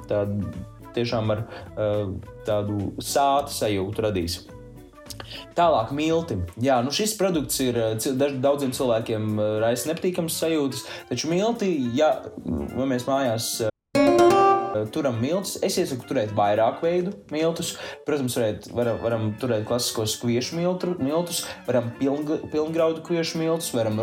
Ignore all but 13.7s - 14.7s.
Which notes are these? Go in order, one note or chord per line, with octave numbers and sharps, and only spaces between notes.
C#4
F4
F4
G4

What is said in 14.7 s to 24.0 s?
turam miltus, es iesaku turēt vairāk veidu miltus. Protams, varēt, varam, varam turēt klasiskos kviešu miltu, miltus, varam pilng, pilngraudu kviešu miltus, varam